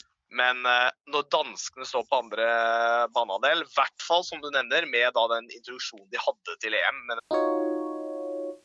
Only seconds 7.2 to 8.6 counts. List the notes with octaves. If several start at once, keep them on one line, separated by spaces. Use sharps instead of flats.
D#4 F4 F#4 C#5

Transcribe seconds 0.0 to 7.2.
Men uh, når danskene står på andre banehalvdel, i hvert fall som du nevner, med den introduksjonen de hadde til EM med